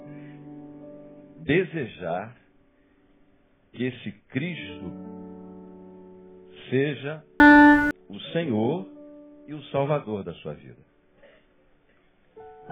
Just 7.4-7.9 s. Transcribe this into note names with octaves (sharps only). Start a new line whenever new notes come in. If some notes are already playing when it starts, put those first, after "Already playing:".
Already playing: D4